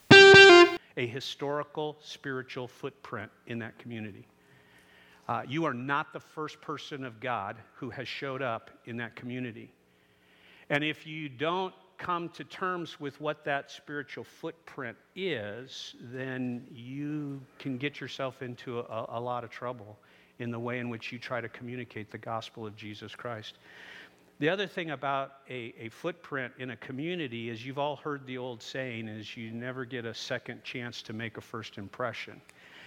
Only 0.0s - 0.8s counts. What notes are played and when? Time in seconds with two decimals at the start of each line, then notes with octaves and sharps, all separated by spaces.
0.12 G4
0.34 G4
0.49 F4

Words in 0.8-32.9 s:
a historical spiritual footprint in that community. Uh, you are not the first person of God who has showed up in that community. And if you don't come to terms with what that spiritual footprint is, then you can get yourself into a, a lot of trouble in the way in which you try to communicate the gospel of Jesus Christ. The other thing about a, a, footprint in a community is you've all heard the old saying is you never get a second chance to make a first impression.